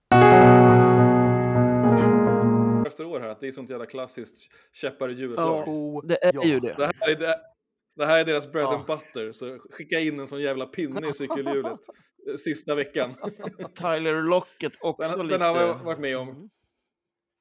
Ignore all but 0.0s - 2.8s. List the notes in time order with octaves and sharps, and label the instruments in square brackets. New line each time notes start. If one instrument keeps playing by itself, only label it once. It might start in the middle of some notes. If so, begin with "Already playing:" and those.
[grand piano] B2 F#4
G#4
F#3 F#4
B2
B2
B2
B2
B2
A#2 G#4
A#4
G#3 G#4
A#2
A#3 A#4
A#2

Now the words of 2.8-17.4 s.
efter år här, att det är sånt jävla klassiskt käppar i hjulet lag. Oh, det är ja. ju det. Det här är, det, det här är deras bread Ja. and butter, så skicka in en sån jävla pinne i cykelhjulet eh, sista veckan. Tyler Lockett också Den, lite... den har jag varit med om.